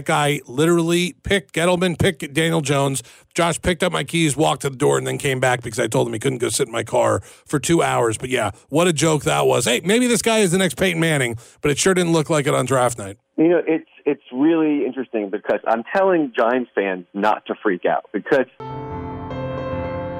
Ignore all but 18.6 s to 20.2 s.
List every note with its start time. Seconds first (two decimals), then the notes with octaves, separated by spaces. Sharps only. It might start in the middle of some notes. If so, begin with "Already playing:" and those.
Already playing: C3 A4
18.70 G1
18.90 F2
19.11 G1
19.30 C3 C5
19.50 G1
19.58 C5
19.71 F2
19.84 C5
19.91 G1